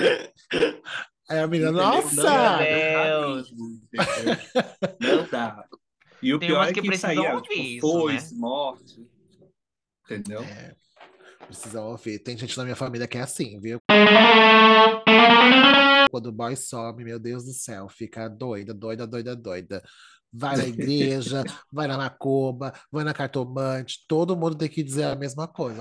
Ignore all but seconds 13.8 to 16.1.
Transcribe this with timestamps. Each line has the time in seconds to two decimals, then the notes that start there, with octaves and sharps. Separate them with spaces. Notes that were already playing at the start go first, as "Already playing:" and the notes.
13.90 G#3
14.07 G#3
14.15 A3
14.23 A#3
14.31 A3
15.08 A3
15.18 A#3
15.30 A#3
15.41 B3
15.52 C4
15.64 C#4
15.74 C#4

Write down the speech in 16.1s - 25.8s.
Quando o boy sobe, meu Deus do céu, fica doida, doida, doida, doida. Vai na igreja, vai na macumba, vai na cartomante, todo mundo tem que dizer a mesma coisa.